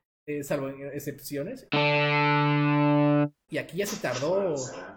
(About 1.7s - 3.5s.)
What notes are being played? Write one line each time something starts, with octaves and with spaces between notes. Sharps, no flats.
D3 D4